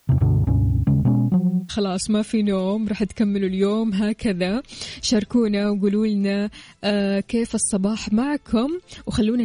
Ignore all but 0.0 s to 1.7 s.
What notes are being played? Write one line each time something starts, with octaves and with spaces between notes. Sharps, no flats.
E2 C3
C#2 G2 B2 D3
C#2 G2 B2 C#4
D#1 C#3 G#3
B2 G#3 C#4
F3 F#3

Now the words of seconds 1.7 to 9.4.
خلاص ما في نوم راح تكملوا اليوم هكذا. شاركونا وقولوا لنا آه كيف الصباح معكم؟ وخلونا